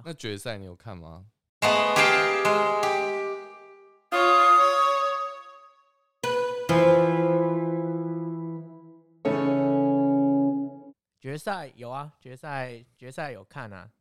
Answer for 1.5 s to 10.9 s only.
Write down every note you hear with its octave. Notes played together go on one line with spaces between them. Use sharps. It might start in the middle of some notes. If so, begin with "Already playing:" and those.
G#3 A3 B3
G4 G#4 A#4 F5 G5 A5
G#3
G4
F4 C#5 D#6
C#5
B4
E3 F3
C#3 E3 C#4 D#4 A4 C#5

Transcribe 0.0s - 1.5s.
那决赛你有看吗？